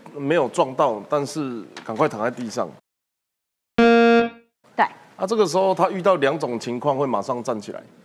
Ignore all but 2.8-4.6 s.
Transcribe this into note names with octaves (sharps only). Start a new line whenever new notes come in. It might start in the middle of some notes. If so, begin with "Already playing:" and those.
A#3